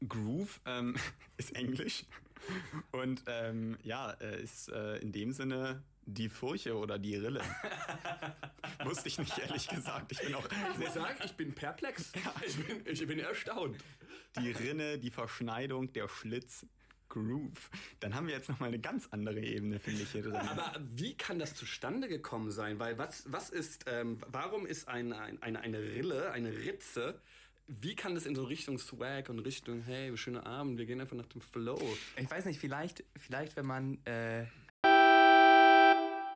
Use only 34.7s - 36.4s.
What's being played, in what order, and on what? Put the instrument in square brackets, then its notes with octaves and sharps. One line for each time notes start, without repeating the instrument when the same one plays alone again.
[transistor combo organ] E4 G4 G5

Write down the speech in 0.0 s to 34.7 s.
Groove ähm, ist Englisch und ähm, ja, äh, ist äh, in dem Sinne die Furche oder die Rille. Wusste ich nicht, ehrlich gesagt. Ich bin auch Ich muss sagen, ich bin perplex. Ich bin, ich bin erstaunt. die Rinne, die Verschneidung, der Schlitz, Groove. Dann haben wir jetzt nochmal eine ganz andere Ebene, finde ich hier drin. Aber wie kann das zustande gekommen sein? Weil was, was ist, ähm, warum ist ein, ein, eine, eine Rille, eine Ritze, wie kann das in so Richtung Swag und Richtung, hey, schöner Abend, wir gehen einfach nach dem Flow? Ich weiß nicht, vielleicht, vielleicht wenn man, äh,